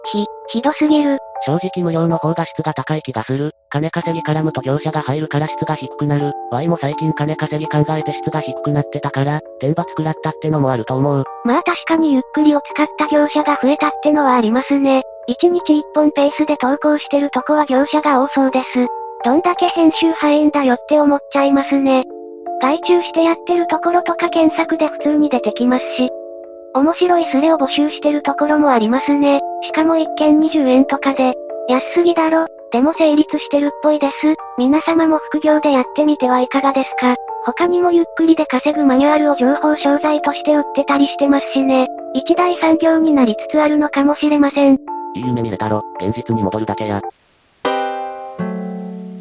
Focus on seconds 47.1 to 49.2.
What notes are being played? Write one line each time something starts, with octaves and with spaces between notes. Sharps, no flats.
C4 G4 B4 D#5 G5
F#3 A3